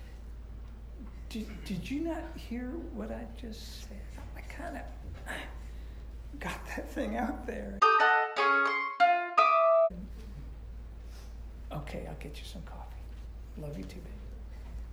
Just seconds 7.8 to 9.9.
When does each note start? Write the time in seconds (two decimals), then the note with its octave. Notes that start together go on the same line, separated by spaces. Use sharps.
7.82 G4 A4 D#6 G6
8.00 A4 D#5 F#5
8.36 C#4 G#4 C#6
8.65 C6 C#6
9.00 F4
9.38 E5 D6 D#6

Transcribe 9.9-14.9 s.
And, okay, I'll get you some coffee. Love you too, baby.